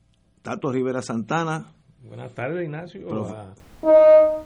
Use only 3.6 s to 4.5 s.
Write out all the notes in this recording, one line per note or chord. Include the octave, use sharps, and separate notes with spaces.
D#4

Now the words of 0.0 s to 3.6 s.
Tato Rivera Santana, Buenas tardes, Ignacio, Profe.